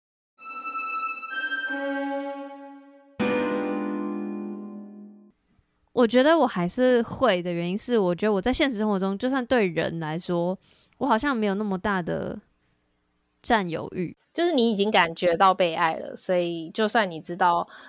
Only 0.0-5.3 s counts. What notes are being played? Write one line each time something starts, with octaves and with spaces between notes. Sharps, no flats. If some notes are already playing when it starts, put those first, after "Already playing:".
E6
G6
C#4
G#3 B3 D4 D#4 F4 G4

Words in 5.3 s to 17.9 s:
我觉得我还是会的原因是，我觉得我在现实生活中，就算对人来说，我好像没有那么大的占有欲，就是你已经感觉到被爱了，所以就算你知道，